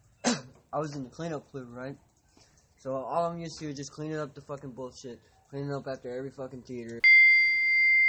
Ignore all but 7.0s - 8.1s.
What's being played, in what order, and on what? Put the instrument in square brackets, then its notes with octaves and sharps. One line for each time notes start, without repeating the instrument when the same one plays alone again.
[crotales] C7